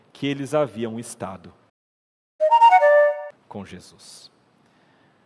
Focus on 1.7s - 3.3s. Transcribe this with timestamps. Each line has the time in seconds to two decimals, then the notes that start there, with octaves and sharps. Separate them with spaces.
2.40 D#5
2.50 A#5
2.61 A#5
2.71 F#5
2.81 D5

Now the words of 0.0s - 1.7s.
que eles haviam estado